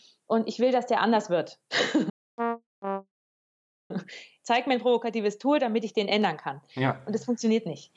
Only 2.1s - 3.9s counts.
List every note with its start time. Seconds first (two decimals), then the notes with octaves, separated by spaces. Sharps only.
2.39 A#3
2.83 G3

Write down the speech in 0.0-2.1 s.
Und ich will, dass der anders wird.